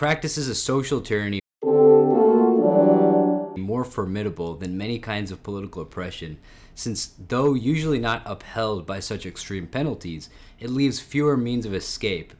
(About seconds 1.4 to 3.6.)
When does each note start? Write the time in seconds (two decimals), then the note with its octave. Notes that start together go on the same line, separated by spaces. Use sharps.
1.64 D3 C4 G4 A4
2.12 A3 A#3 F4 F#4 A4
2.59 E3 F#3 G3 D4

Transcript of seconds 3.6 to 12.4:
more formidable than many kinds of political oppression, since, though usually not upheld by such extreme penalties, it leaves fewer means of escape,